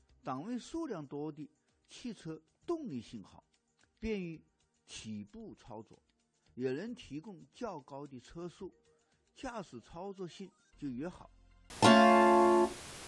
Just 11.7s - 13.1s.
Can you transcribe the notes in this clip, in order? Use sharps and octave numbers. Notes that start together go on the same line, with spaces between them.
A3 C#4 F4 F5 A5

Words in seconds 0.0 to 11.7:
档位数量多的汽车动力性好，便于起步操作，也能提供较高的车速，驾驶操作性就越好。